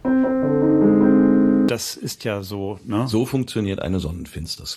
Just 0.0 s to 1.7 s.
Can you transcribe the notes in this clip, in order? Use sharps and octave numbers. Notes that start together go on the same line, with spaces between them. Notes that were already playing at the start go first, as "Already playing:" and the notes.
C4
C4
D3
D#4
G#3
C4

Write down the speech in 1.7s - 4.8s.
Das ist ja so, ne? so funktioniert eine Sonnenfinsternis.